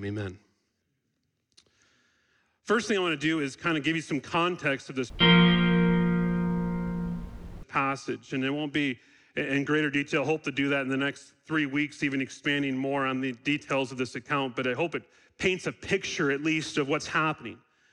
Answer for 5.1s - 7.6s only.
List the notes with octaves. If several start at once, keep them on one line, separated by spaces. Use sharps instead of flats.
F3 A#3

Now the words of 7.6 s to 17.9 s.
passage, and it won't be in greater detail. Hope to do that in the next three weeks, even expanding more on the details of this account. But I hope it paints a picture, at least, of what's happening.